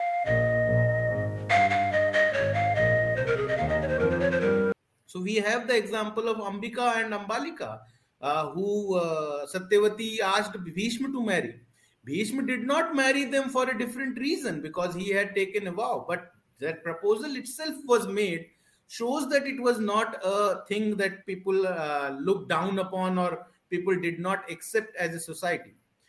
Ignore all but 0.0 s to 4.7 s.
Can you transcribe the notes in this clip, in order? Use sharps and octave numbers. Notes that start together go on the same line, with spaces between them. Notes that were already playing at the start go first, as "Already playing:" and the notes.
Already playing: F5
A#1 A#2 D#5
A#1 A#2
G#1 G#2
G2 F5
F5
G2 D#5
D#5
G#1 G#2 C#5
F5
A#1 A#2 D#5
C2 C3 C5
A#4
G#4
D#5
D#2 D#3 F5
D#5
C#5
C5
F2 F3 A#4
C5
C#5
C5
G2 G3 A#4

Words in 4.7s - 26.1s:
So we have the example of Ambika and Ambalika, uh, who uh, Satyavati asked Bhishma to marry. Bhishma did not marry them for a different reason because he had taken a vow. But that proposal itself was made shows that it was not a thing that people looked down upon or people did not accept as a society.